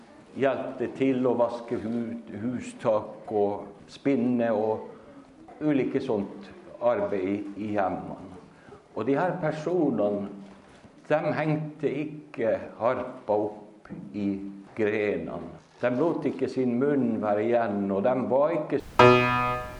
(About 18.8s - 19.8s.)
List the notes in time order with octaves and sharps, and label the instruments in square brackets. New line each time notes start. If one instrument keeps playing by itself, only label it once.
[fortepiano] B2